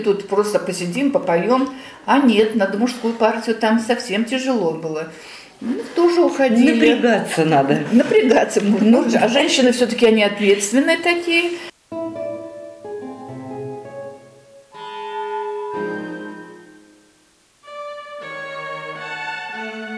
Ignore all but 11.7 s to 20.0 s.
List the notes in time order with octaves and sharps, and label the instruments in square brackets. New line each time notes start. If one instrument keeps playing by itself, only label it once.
[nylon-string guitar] E4
D5
G#4
C4
C3
G#4
C#5
[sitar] G#3 [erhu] A5 [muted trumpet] B5
[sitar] A#2 C4 [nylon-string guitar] F3 G#3 D#4 [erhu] G6
[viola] D5
D#3 C#5
F#5 A5
A3 F#5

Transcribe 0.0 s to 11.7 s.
тут просто посидим, попоем. А нет, надо мужскую партию, там совсем тяжело было. Ну, тоже уходили. Напрягаться надо. Напрягаться нужно. А женщины все-таки они ответственные такие,